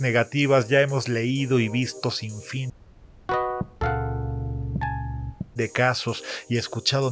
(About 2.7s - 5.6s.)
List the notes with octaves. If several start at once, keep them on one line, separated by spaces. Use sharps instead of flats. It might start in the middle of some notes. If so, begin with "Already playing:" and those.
F#4 B4 D#5
C#2 A#2 C#3 A4 F5 F#5
G#5 A5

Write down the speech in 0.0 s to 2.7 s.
negativas ya hemos leído y visto sin fin